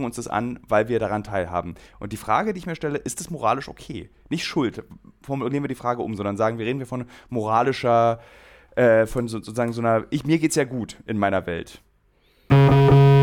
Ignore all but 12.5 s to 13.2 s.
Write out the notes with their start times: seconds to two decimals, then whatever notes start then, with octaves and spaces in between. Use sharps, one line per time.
12.51 C#3
12.71 C#3
12.91 C#3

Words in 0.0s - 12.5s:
uns das an, weil wir daran teilhaben. Und die Frage, die ich mir stelle, ist das moralisch okay? Nicht Schuld. Formulieren wir die Frage um, sondern sagen wir, reden wir von moralischer, äh, von sozusagen so einer, ich, mir geht's ja gut in meiner Welt.